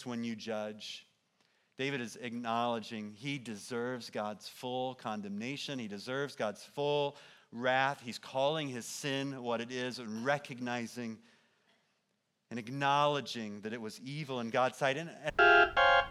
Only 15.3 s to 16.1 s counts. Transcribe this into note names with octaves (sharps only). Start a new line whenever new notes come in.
F4 G4 G#4 E5 F5
C5 C#5 F5 G5 G#5